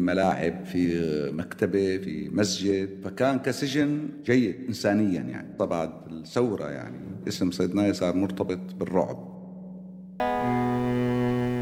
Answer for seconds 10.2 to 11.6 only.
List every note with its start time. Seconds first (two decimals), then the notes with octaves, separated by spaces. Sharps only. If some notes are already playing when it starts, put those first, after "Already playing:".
Already playing: G#3 B3
10.40 B2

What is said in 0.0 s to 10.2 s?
ملاعب في مكتبة في مسجد. فكان كسجن جيد إنسانيا يعني. طبعا الثورة يعني اسم صيدنايا صار مرتبط بالرعب.